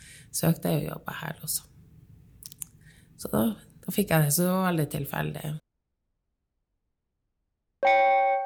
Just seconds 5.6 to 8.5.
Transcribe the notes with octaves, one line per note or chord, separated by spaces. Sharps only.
C#5 G5 C#7